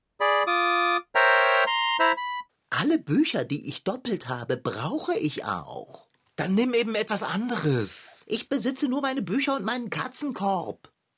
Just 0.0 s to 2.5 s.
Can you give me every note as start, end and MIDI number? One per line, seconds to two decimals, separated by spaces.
0.20 0.43 68
0.20 0.43 74
0.20 0.43 83
0.47 0.97 65
0.47 0.97 86
0.47 0.97 87
1.15 1.64 70
1.15 1.64 72
1.15 1.64 73
1.15 1.64 76
1.15 1.64 79
1.15 1.64 82
1.67 1.97 82
1.67 1.97 84
2.00 2.12 64
2.00 2.12 72
2.00 2.12 76
2.00 2.12 82
2.00 2.12 83
2.17 2.40 83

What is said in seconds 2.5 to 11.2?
Alle Bücher, die ich doppelt habe, brauche ich auch. Dann nimm eben etwas anderes. Ich besitze nur meine Bücher und meinen Katzenkorb.